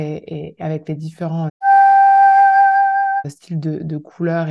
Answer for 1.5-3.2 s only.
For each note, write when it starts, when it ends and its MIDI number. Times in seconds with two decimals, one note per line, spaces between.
1.63 3.17 79
1.63 3.17 91